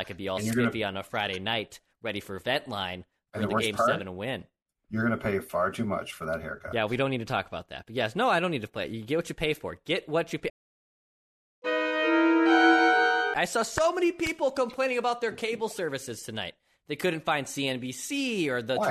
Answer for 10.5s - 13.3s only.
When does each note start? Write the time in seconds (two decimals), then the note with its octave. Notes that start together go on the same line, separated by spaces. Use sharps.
11.64 D#4 B4 D#5
12.03 E4 A#4
12.45 F#5 G5
12.92 G#4